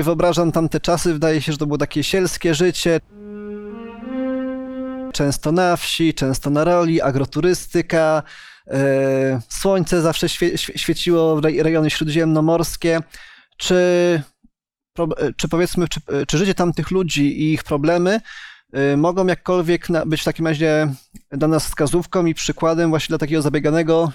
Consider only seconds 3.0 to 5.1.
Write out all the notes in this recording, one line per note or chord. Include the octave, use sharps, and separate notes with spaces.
G#3
A#3
C4
C4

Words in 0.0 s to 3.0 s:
wyobrażam tamte czasy, wydaje się, że to było takie sielskie życie,